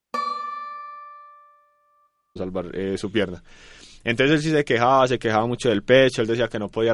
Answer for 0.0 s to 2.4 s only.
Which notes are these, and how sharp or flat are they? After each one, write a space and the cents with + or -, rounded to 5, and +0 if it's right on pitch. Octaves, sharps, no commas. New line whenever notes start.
D5 +0 D6 -35